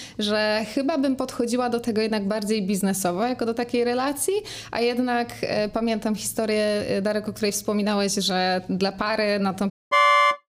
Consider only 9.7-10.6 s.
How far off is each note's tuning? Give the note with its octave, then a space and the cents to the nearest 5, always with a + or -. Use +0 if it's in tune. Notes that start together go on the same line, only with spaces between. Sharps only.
D5 -25 F#5 +5 C6 +0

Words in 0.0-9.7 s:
że chyba bym podchodziła do tego jednak bardziej biznesowo, jako do takiej relacji, a jednak e, pamiętam historię, e, Darek, o której wspominałeś, że dla pary na tą